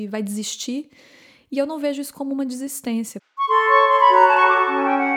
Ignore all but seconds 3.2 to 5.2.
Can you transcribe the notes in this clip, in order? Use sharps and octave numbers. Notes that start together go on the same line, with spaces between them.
C#6
A4 C6
C#5 C#6
C#5 C6
B5
F#4
A#5
A4 A5
C#6
A4 D6
C#6
C#4 A5
G#5
A4 G5
F#5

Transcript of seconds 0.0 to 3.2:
e vai desistir. E eu não vejo isso como uma desistência,